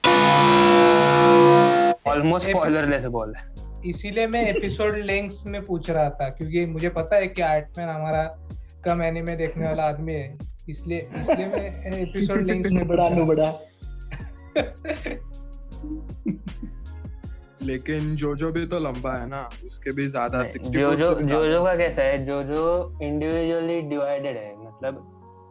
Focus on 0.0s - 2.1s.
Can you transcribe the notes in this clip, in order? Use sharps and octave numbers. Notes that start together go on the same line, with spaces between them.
F4 B4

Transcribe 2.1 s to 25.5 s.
ऑलमोस्ट स्पॉइलर लेस बोल इसीलिए मैं एपिसोड लेंथ में पूछ रहा था क्योंकि मुझे पता है कि आर्टमैन हमारा कम एनिमे देखने वाला आदमी है इसलिए इसलिए मैं एपिसोड लेंथ में बड़ा नु बड़ा लेकिन जोजो भी तो लंबा है ना उसके भी ज़्यादा जोजो जोजो का कैसा है? जोजो इंडिविजुअली डिवाइडेड है मतलब